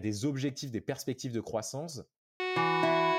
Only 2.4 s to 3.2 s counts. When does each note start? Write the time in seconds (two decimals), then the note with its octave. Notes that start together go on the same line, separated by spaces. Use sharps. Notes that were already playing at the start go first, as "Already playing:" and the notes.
Already playing: F#4
2.56 E3
2.83 E4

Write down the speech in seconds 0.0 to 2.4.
des objectifs, des perspectives de croissance